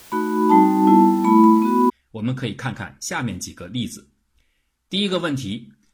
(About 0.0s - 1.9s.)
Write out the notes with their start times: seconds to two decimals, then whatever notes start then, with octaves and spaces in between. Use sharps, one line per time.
0.12 A3 D#4 F#4 B5
0.49 G3 C4 D#4 F#4 A5
0.87 G3 B3 E4
1.24 A3 E4 B5
1.44 B5
1.62 B3 F#4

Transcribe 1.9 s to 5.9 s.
我们可以看看下面几个例子。第一个问题，